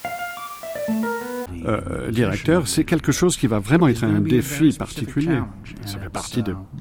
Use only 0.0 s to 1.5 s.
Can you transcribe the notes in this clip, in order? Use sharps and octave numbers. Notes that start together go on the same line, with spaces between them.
F5
F5
D6
E5
D5
A3
A#4
B3